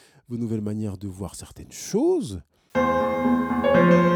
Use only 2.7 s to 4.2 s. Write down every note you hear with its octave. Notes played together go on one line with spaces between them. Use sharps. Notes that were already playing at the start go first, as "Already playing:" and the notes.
E2 C5
E2
E2
E2
C#5
F3 C5
C5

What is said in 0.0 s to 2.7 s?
vos nouvelles manières de voir certaines choses